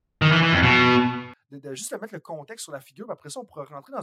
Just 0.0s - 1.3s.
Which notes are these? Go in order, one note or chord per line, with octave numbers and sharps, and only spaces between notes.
D#3
E3
E3
F2
B2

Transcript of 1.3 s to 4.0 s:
de, de, juste mettre le contexte sur la figure, après ça, on pourrait rentrer dans